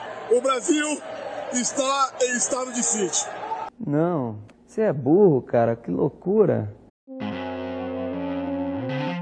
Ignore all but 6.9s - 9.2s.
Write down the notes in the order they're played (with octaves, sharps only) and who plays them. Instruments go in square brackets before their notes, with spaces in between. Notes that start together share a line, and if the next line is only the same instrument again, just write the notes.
[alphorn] C4
[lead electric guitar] G#2
F#2
[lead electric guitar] F2 [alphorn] C#4
[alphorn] C#4
[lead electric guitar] B2 [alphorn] C4
[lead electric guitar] C#3
D3
F3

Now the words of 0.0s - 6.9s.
o Brasil está em estado de sítio. Não, você é burro, cara, que loucura.